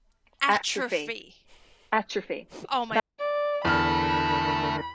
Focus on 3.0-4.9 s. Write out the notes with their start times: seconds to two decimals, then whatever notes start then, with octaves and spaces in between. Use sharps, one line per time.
3.19 D5
3.65 E2 D3 A3 A4 A#4 B5 F6